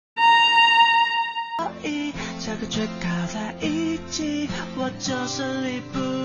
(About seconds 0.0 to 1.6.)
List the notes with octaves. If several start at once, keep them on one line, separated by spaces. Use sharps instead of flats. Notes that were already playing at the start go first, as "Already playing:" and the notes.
A#5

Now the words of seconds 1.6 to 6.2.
椅，下课却靠在一起，我就是离不